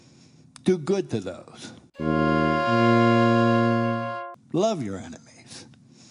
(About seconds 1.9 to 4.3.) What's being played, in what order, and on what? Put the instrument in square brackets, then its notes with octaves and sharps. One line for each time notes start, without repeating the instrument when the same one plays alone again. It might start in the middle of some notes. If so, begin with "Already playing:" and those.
[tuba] D#2 [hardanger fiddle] F4 C#5
[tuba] A#2